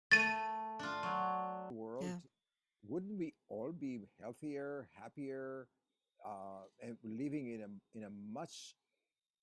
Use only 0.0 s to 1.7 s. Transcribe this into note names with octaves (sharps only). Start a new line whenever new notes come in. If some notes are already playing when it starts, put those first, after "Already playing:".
A3 A6 D#7
D4 F4
F#3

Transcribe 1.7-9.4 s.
world? Yeah. Wouldn't we all be healthier, happier, uh, and living in a in a much